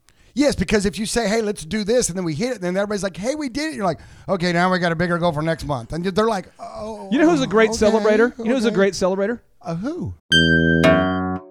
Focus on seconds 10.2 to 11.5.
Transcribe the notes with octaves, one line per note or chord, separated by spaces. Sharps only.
E2 G6
F#2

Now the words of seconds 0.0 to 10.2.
Yes, because if you say, "Hey, let's do this," and then we hit it, and then everybody's like, "Hey, we did it," you're like, "Okay, now we got a bigger goal for next month," and they're like, "Oh." You know who's a great okay, celebrator? You know who's a great celebrator? Uh, who?